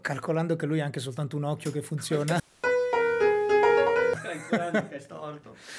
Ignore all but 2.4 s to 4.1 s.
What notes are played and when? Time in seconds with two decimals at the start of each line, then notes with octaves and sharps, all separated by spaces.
2.64 B4
2.93 A#4
3.20 G#4
3.49 G#4
3.63 A#4
3.77 C#5
3.87 A#4
3.96 B4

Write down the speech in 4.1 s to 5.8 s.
Calcolando che è storto.